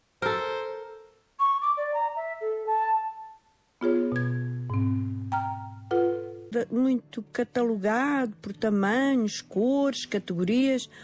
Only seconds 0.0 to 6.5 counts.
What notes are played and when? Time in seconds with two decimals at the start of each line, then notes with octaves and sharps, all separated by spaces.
0.22 A4 A#4 C5
1.39 C#6
1.62 D6
1.77 D5
1.94 A#5
2.16 E5
2.41 A4
2.66 A5
3.81 B3 F4 G#4 C#5
4.12 B2 G#6
4.70 G#2 C4
5.32 G5 A#5 F6
5.91 F4 A4 B4 F#5